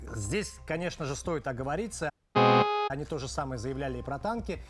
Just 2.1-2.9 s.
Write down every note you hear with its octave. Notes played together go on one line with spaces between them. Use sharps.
B2 G#3 C4 G#4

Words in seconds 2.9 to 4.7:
Они то же самое заявляли и про танки.